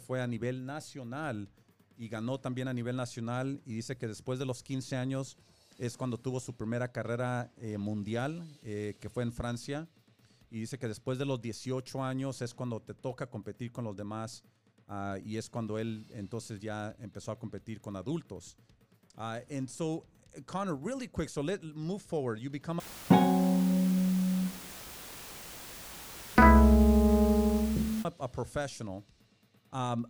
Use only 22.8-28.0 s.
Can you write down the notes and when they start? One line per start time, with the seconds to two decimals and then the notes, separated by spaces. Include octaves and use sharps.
23.10 F#3 C4 C#5 F#5 G#5
26.38 C2 G#3 A3 B3 E4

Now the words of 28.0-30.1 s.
a, professional. Um,